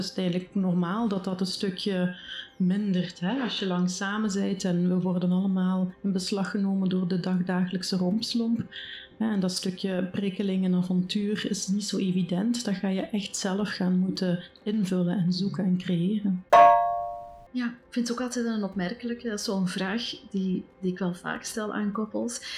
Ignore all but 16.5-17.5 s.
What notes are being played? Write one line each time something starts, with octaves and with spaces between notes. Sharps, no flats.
D5 F5 A#5 C#6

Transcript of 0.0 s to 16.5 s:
het is eigenlijk normaal dat dat een stukje mindert. Hè? Als je lang samen bent en we worden allemaal in beslag genomen door de dagdagelijkse rompslomp. Hè? En dat stukje prikkeling en avontuur is niet zo evident. Dat ga je echt zelf gaan moeten invullen en zoeken en creëren.